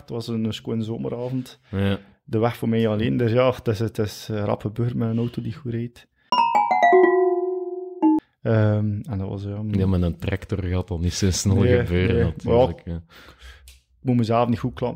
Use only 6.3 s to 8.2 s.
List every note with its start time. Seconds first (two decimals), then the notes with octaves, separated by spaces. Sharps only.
6.32 B5
6.38 A#5
6.55 G#5
6.71 F#5
6.83 F5
6.93 F#4
7.03 F4
8.02 D#4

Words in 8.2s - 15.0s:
Ehm, en dat was... ja, Ja, met een tractor gaat dat niet zo snel Nee, gebeuren, nee. natuurlijk. ja. ik moet mezelf niet goed klappen.